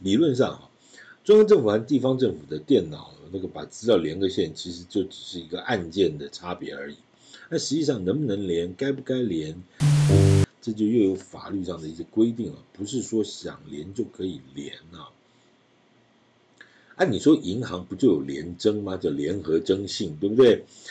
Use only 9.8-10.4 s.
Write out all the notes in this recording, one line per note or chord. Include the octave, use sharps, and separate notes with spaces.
D3
G2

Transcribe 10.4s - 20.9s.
这就又有法律上的一些规定了，不是说想连就可以连啊。按你说，银行不就有联征吗？叫联合征信，对不对？